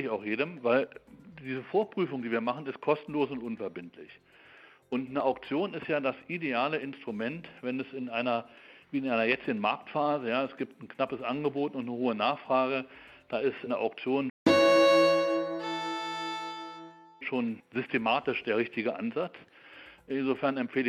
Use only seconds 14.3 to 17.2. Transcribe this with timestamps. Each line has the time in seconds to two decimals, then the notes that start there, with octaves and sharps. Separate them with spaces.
14.46 E3 C#5
15.61 A4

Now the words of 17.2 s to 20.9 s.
schon systematisch der richtige Ansatz. Insofern empfehle